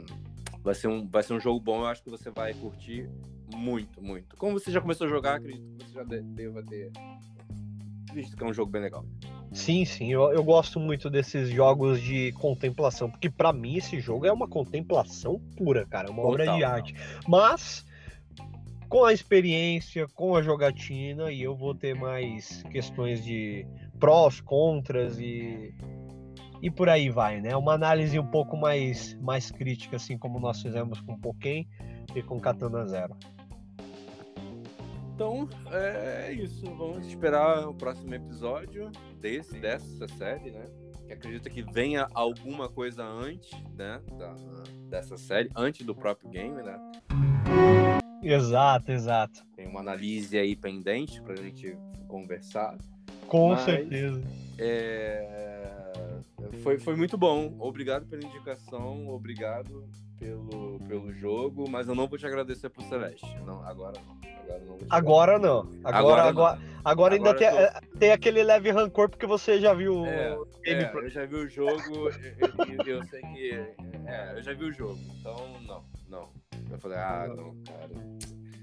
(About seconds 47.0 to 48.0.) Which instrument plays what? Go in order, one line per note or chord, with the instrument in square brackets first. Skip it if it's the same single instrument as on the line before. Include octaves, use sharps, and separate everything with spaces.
[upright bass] C#3
B2
G#2
[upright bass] F#2 [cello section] E3 C#4 F#4
[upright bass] G#2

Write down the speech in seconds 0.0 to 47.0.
vai ser um vai ser um jogo bom. Eu acho que você vai curtir muito, muito. Como você já começou a jogar, acredito que você já deva ter visto que é um jogo bem legal. Sim, sim, eu, eu gosto muito desses jogos de contemplação, porque para mim esse jogo é uma contemplação pura, cara, é uma Total, obra de arte. Mas com a experiência, com a jogatina, e eu vou ter mais questões de prós, contras e e por aí vai, né? Uma análise um pouco mais mais crítica, assim como nós fizemos com Pokémon e com Katana Zero. Então é isso. Vamos esperar o próximo episódio desse, dessa série, né? que acredita que venha alguma coisa antes, né, da, dessa série, antes do próprio game, né?